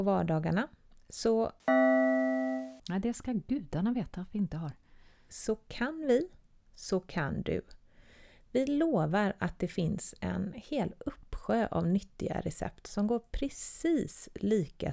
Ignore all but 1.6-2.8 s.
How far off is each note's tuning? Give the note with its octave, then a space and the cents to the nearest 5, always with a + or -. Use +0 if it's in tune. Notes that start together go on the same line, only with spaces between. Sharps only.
C4 -5 E5 -25